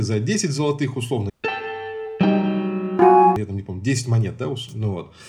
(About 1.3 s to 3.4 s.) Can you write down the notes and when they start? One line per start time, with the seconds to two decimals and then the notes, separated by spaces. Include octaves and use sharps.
1.45 A4 G5
2.21 F#3 G3 D#4 G5
2.99 F4 F#4 G#5